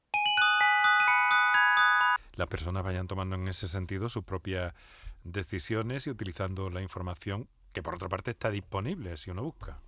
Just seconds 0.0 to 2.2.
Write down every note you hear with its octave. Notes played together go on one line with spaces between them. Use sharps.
G#5 D#7
F#7
D#6 F#6 D#7
G#5 B6
D#6 F#6
D#7
B5 C#7
D#6 F#6
B5 G#6
D#6 F#6
B5